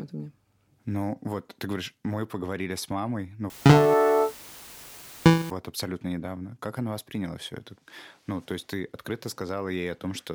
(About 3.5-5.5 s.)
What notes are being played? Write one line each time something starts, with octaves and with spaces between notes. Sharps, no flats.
C#3
D3 D4 F#4 A4 E5
E3